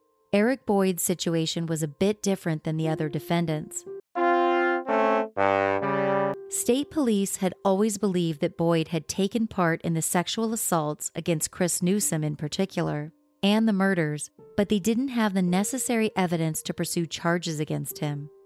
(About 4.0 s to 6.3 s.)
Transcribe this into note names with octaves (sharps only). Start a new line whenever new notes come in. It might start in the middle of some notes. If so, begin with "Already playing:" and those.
C4 F4
A3 C4 C#4
G2
C#3 G3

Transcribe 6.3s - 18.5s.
State police had always believed that Boyd had taken part in the sexual assaults against Chris Newsom in particular and the murders, but they didn't have the necessary evidence to pursue charges against him.